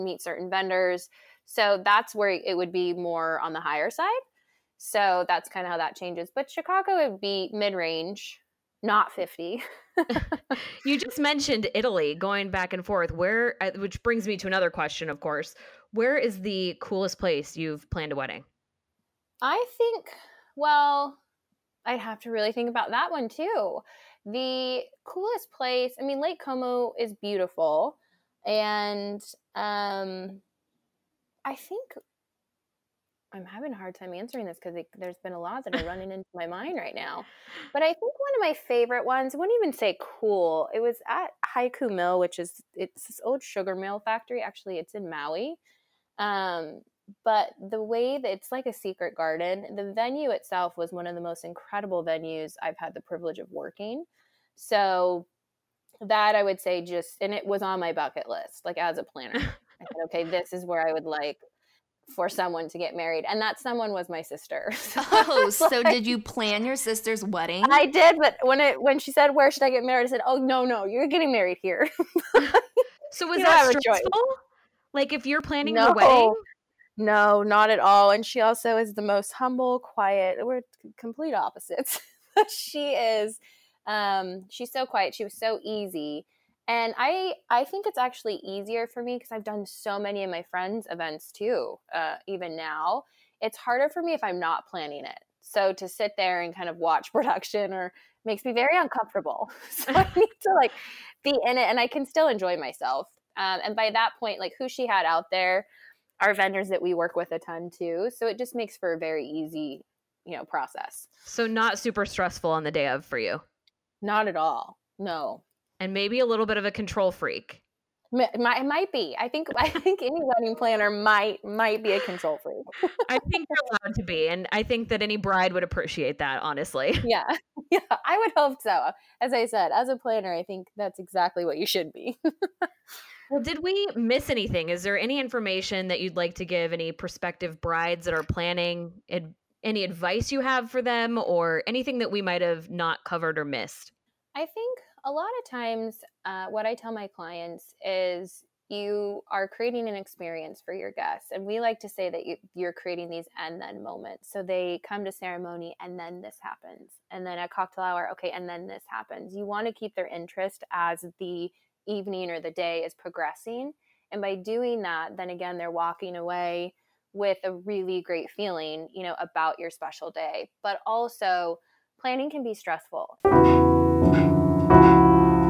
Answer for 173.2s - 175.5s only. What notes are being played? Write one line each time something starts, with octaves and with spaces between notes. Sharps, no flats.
G4
E2 C#3 E3 E4 F#4
F#2 D3 F3
C#2 C#3 F3 E4 F#4